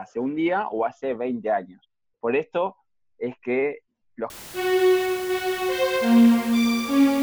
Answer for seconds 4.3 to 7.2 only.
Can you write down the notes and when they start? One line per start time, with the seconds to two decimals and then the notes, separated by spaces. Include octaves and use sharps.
4.53 F#4
5.27 F#4
5.67 C5
6.00 A#3
6.51 D6
6.87 C#4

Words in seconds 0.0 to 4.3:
hace un día o hace 20 años. Por esto es que los